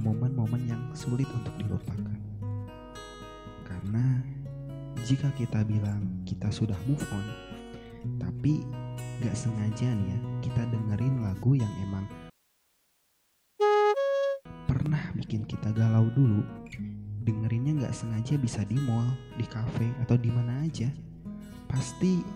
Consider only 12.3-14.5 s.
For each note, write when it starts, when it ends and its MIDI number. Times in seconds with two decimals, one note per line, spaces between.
13.60 13.94 68
13.95 14.32 73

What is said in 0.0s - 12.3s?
momen-momen yang sulit untuk dilupakan. Karena jika kita bilang kita sudah move on tapi gak sengaja nih ya kita dengerin lagu yang emang